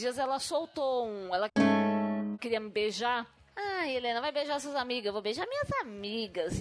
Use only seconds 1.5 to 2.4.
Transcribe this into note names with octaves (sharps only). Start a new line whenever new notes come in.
G#2 A3 C#4